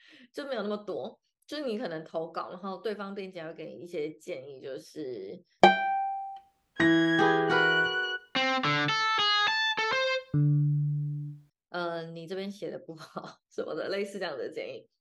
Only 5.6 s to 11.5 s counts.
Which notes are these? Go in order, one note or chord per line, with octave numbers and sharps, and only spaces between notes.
G5
E3 G#6 A#6
G4 G#4 B4
F#4 A#4 B4 F#6
C4
D3
A4
G#4
A5
A4
C5
D3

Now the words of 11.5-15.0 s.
呃你这边写的不好什么的，类似这样的建议。